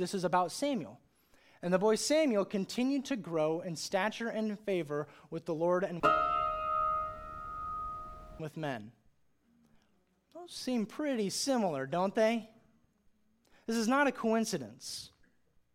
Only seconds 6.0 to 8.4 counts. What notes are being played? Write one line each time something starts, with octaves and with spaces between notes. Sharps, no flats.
D#5 F5 E6